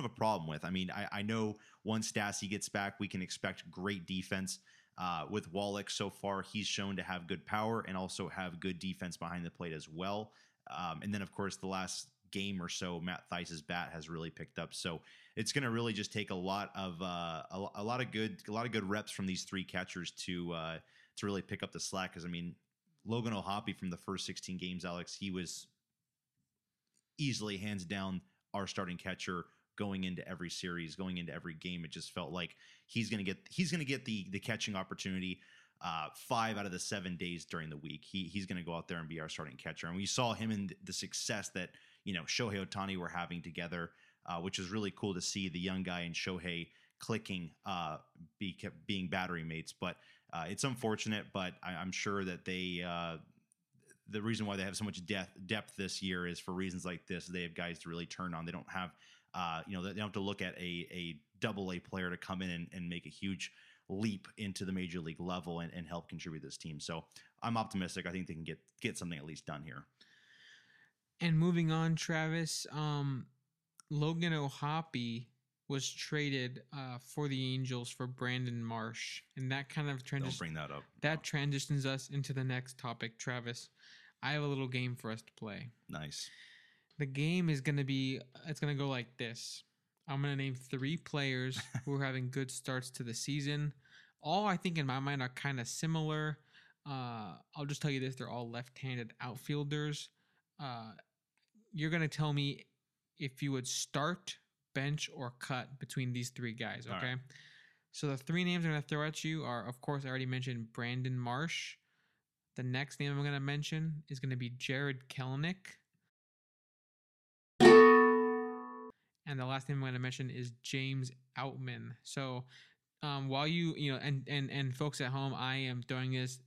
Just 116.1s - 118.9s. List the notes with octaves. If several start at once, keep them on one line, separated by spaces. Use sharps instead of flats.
B3 F#4 A4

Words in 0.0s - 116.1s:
have a problem with. I mean, I, I know once Stassi gets back, we can expect great defense. Uh, with Wallach so far, he's shown to have good power and also have good defense behind the plate as well. Um, and then, of course, the last game or so, Matt Thaiss's bat has really picked up. So it's going to really just take a lot of uh, a, a, lot of good a lot of good reps from these three catchers to uh, to really pick up the slack. Because I mean, Logan O'Hoppe from the first 16 games, Alex, he was easily hands down our starting catcher going into every series, going into every game. It just felt like he's going to get he's going to get the the catching opportunity uh, five out of the seven days during the week. He he's going to go out there and be our starting catcher. And we saw him in the success that you know Shohei Ohtani were having together, uh, which is really cool to see the young guy and Shohei clicking, uh, be kept being battery mates. But uh, it's unfortunate, but I, am sure that they. Uh, the reason why they have so much depth depth this year is for reasons like this. They have guys to really turn on. They don't have, uh, you know, they don't have to look at a a double A player to come in and, and make a huge leap into the major league level and, and help contribute this team. So I'm optimistic. I think they can get get something at least done here. And moving on, Travis, um, Logan O'Hoppe was traded uh, for the Angels for Brandon Marsh, and that kind of transitions. Don't bring that up. That transitions us into the next topic, Travis. I have a little game for us to play. Nice. The game is going to be. It's going to go like this. I'm going to name three players who are having good starts to the season. All I think in my mind are kind of similar. Uh, I'll just tell you this: they're all left-handed outfielders. Uh, you're going to tell me if you would start, bench, or cut between these three guys. Okay. Right. So the three names I'm going to throw at you are, of course, I already mentioned Brandon Marsh. The next name I'm going to mention is going to be Jarred Kelenic.